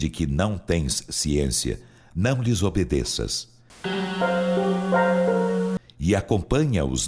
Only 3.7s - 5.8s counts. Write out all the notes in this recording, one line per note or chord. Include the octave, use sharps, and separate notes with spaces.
F#3 G4
G3
F#3
C5 F5 A#5
G4
C5 F5 A#5
A#4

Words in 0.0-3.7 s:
de que não tens ciência, não lhes obedeças.